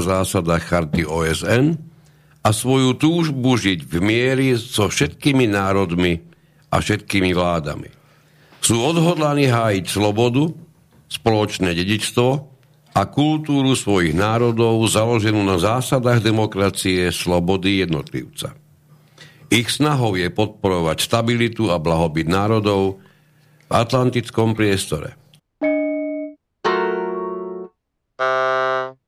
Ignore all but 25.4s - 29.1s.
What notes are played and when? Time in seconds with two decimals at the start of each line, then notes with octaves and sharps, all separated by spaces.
25.61 D4 D#5 C#7
26.64 F#3 A3 F4 F#4 A4 A#4
28.20 C3